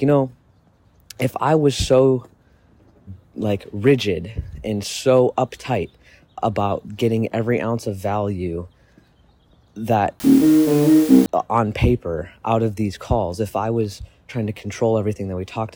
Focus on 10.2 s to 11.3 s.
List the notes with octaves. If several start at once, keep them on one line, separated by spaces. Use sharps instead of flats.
D#1
D#3
D3
D#3
C2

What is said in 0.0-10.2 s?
you know, if I was so like rigid and so uptight about getting every ounce of value that